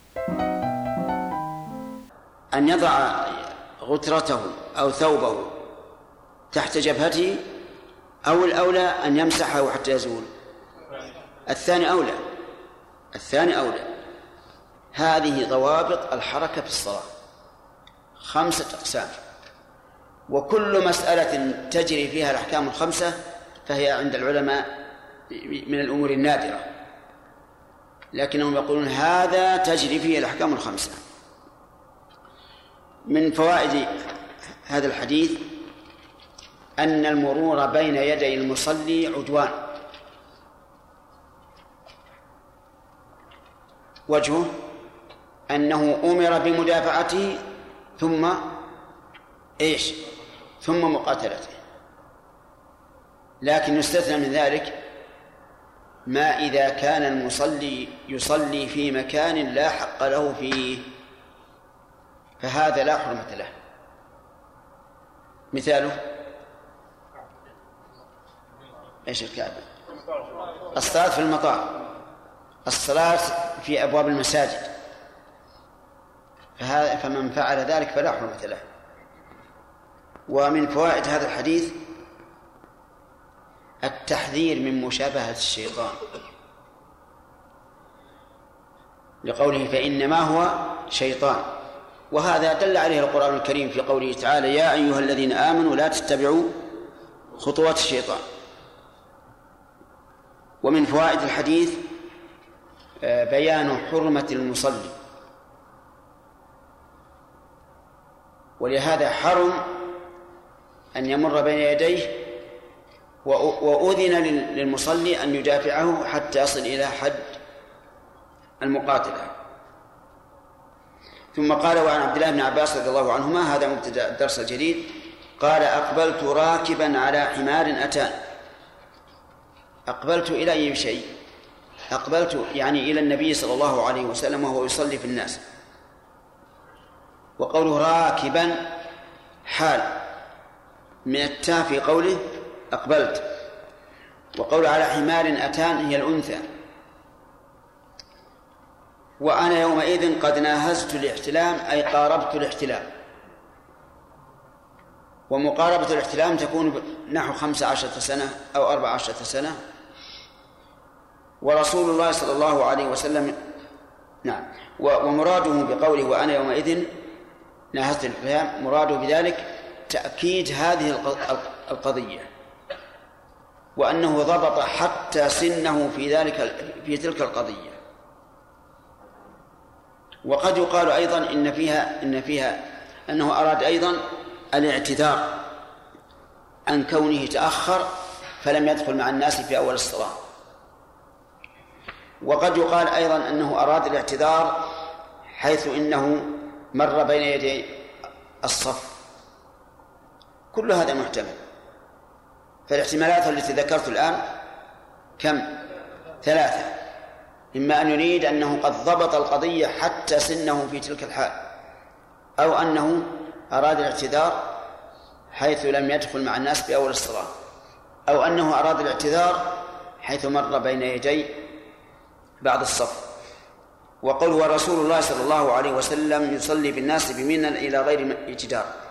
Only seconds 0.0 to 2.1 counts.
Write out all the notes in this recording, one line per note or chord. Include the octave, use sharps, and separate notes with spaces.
C5 E5
F#3 C4 D#4
D#5 F#5
B2 E5 G5
E5 G5
F#3 C4 D#4
F#5 A5
D#3 G5 B5
A3 C4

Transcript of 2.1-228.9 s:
أن يضع غترته أو ثوبه تحت جبهته أو الأولى أن يمسحه حتى يزول؟ الثاني أولى. الثاني أولى. هذه ضوابط الحركة في الصلاة. خمسة أقسام. وكل مسألة تجري فيها الأحكام الخمسة فهي عند العلماء من الأمور النادرة. لكنهم يقولون هذا تجري فيه الأحكام الخمسة. من فوائد هذا الحديث أن المرور بين يدي المصلي عدوان. وجهه أنه أمر بمدافعته ثم إيش؟ ثم مقاتلته. لكن يستثنى من ذلك ما إذا كان المصلي يصلي في مكان لا حق له فيه. فهذا لا حرمة له. مثاله؟ إيش الكعبة الصلاة في المطار الصلاة في أبواب المساجد. فهذا فمن فعل ذلك فلا حرمة له. ومن فوائد هذا الحديث التحذير من مشابهة الشيطان. لقوله فإنما هو شيطان. وهذا دل عليه القرآن الكريم في قوله تعالى يا أيها الذين آمنوا لا تتبعوا خطوات الشيطان. ومن فوائد الحديث آه، بيان حرمة المصلي. ولهذا حرم أن يمر بين يديه وأذن للمصلي أن يدافعه حتى يصل إلى حد المقاتلة. ثم قال وعن عبد الله بن عباس رضي الله عنهما هذا مبتدا الدرس الجديد قال أقبلت راكبا على حمار أتان. أقبلت إلى أي شيء؟ أقبلت يعني إلى النبي صلى الله عليه وسلم وهو يصلي في الناس. وقوله راكبا حال. من التاء في قوله أقبلت. وقول على حمار أتان هي الأنثى. وأنا يومئذ قد ناهزت الاحتلام أي قاربت الاحتلام. ومقاربة الاحتلام تكون نحو خمس عشرة سنة أو أربع عشرة سنة. ورسول الله صلى الله عليه وسلم نعم. ومراده بقوله وأنا يومئذ ناهزت الاحتلام مراده بذلك تأكيد هذه القضية وأنه ضبط حتى سنه في ذلك في تلك القضية. وقد يقال أيضا إن فيها إن فيها أنه أراد أيضا الاعتذار عن كونه تأخر فلم يدخل مع الناس في أول الصلاة. وقد يقال أيضا أنه أراد الاعتذار حيث إنه مر بين يدي الصف. كل هذا محتمل. فالاحتمالات التي ذكرت الآن كم؟ ثلاثة. إما أن يريد أنه قد ضبط القضية حتى سنه في تلك الحال أو أنه أراد الاعتذار حيث لم يدخل مع الناس في أول الصلاة أو أنه أراد الاعتذار حيث مر بين يدي بعض الصف. وقل ورسول الله صلى الله عليه وسلم يصلي بالناس بمنى إلى غير اعتدار